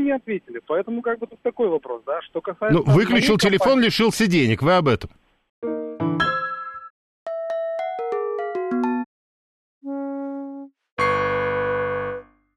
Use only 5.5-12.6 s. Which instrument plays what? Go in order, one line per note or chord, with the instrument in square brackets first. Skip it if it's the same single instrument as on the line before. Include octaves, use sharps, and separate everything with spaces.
[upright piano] A#3 D#4
D3 E3 E4
[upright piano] C5 G7 [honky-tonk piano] E6 G#6
[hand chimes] E5
E5
F#5
A#4
G#4
F5
F#4
B3
A5
[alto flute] C#4
[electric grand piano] G1 C#6 C7 [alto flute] B4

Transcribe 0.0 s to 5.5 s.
не ответили. Поэтому как бы тут такой вопрос, да, что касается... Ну, выключил телефон, компании- лишился денег, вы об этом.